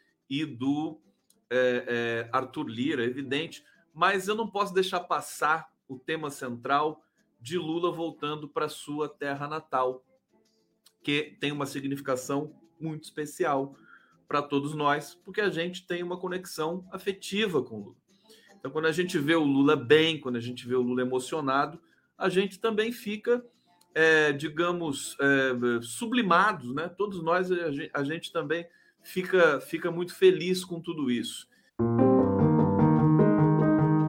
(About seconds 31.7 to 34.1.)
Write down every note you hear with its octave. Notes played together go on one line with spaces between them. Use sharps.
A#2
G3 C4
G2
D#3 A#3
G2
D#3 A#3
D#3
G#3 D#4
D#3
G#3 D#4
D#3